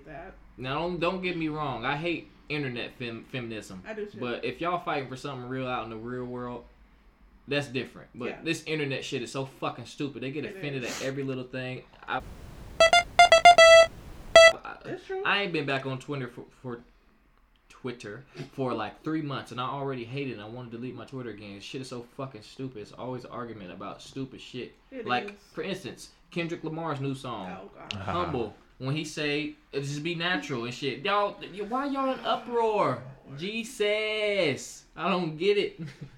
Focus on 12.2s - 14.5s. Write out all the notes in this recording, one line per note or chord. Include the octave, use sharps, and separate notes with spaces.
E5
F5
F5
E5
F5
E5
E5